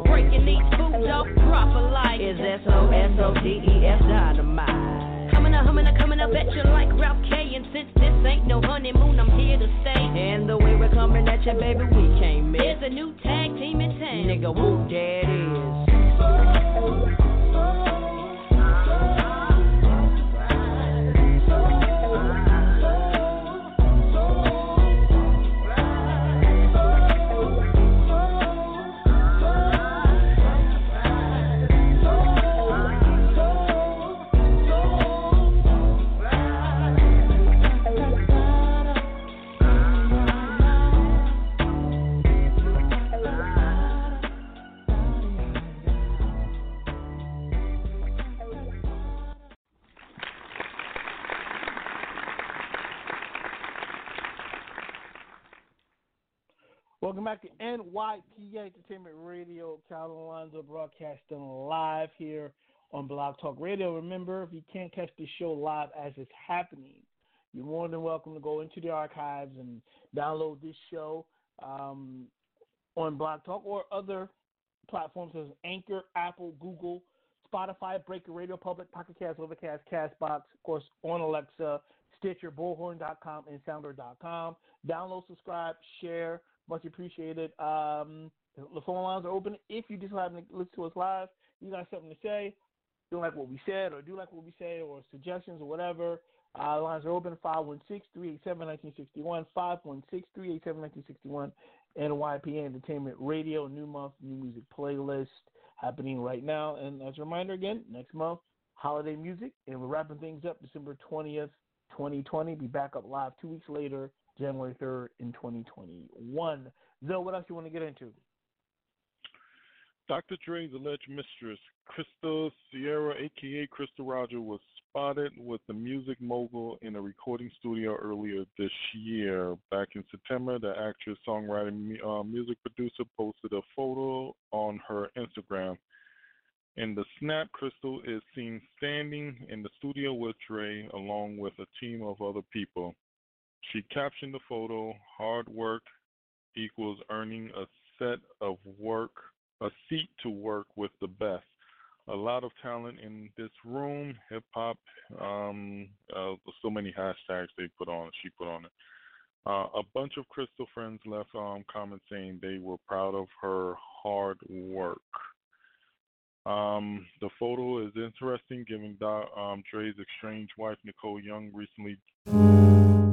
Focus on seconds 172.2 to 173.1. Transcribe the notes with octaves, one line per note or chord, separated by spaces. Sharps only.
G2 G#3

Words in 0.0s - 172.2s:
Breaking these boots off proper like Is S O S O D E S dynamite. Coming up, up, coming up at you like Ralph K. And since this ain't no honeymoon, I'm here to stay. And the way we're coming at you, baby, we can't miss. There's a new tag team in town. Nigga, whoop, there it is. Welcome to Entertainment Radio. Calvin Alonzo broadcasting live here on Blog Talk Radio. Remember, if you can't catch the show live as it's happening, you're more than welcome to go into the archives and download this show um, on Blog Talk or other platforms such as Anchor, Apple, Google, Spotify, Breaker Radio, Public, Pocket Cast, Overcast, Castbox, of course, on Alexa, Stitcher, Bullhorn.com, and Sounder.com. Download, subscribe, share. Much appreciated. Um, the phone lines are open. If you just happen to listen to us live, you got something to say, don't like what we said, or do like what we say, or suggestions, or whatever, uh, lines are open 516 387 1961, 516 387 1961, NYPA Entertainment Radio, new month, new music playlist happening right now. And as a reminder, again, next month, holiday music, and we're wrapping things up December 20th, 2020. Be back up live two weeks later, January 3rd, in 2021. Zoe, what else you want to get into? Dr. Dre's alleged mistress, Crystal Sierra, aka Crystal Roger, was spotted with the music mogul in a recording studio earlier this year. Back in September, the actress, songwriter, uh, music producer posted a photo on her Instagram. In the snap, Crystal is seen standing in the studio with Dre along with a team of other people. She captioned the photo, hard work equals earning a set of work, a seat to work with the best. A lot of talent in this room, hip hop, um, uh, so many hashtags they put on, she put on it. Uh, a bunch of Crystal friends left um, comments saying they were proud of her hard work. Um, the photo is interesting, given um, Dre's estranged wife Nicole Young recently